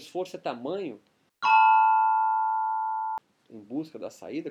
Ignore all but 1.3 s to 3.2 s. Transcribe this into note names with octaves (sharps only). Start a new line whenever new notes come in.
A5 B5 C#6 F6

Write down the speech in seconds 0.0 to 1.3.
esforço é tamanho,